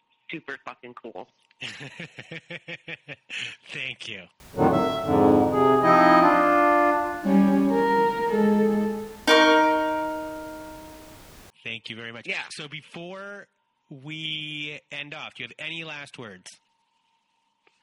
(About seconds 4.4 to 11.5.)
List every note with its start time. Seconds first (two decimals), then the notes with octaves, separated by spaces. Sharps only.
4.55 F2 A2 D3 D#3 F#3
4.72 E5
5.04 F2 G#2 D3
5.52 C3 G#4
5.82 F3 C4 D#4 E4 D#5
6.20 D4 F4
7.24 G3 C#4
7.71 A#4
8.31 G#3 A4
9.27 D#4 A#4 C#6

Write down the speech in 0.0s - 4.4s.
super fucking cool. Thank you.